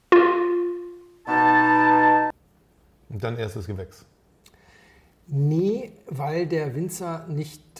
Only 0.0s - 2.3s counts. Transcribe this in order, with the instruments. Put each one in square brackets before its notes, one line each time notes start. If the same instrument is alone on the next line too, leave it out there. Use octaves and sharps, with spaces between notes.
[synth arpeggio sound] F4
[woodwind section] B2 D#4 A5